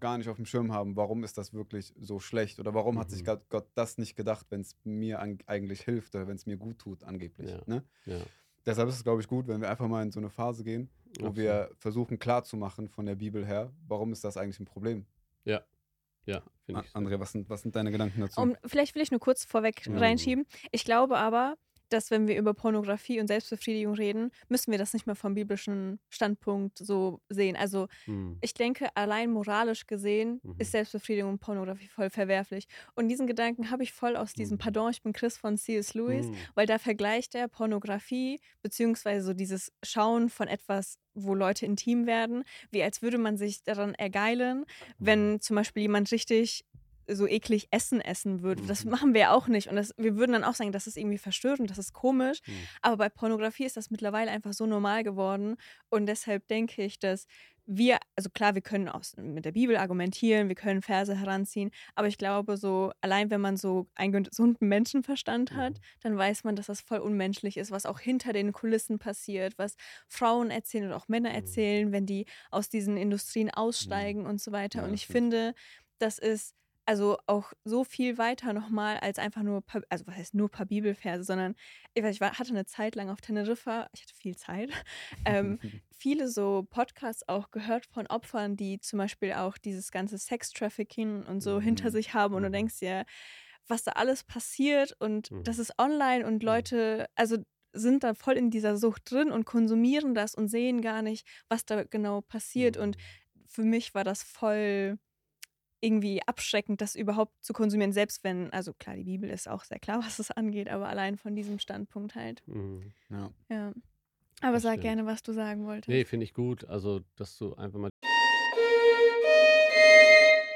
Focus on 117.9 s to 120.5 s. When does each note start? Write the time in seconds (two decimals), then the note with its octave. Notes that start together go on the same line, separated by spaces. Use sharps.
118.06 A#5
118.55 A#4
119.25 D#5
119.73 D#5 C7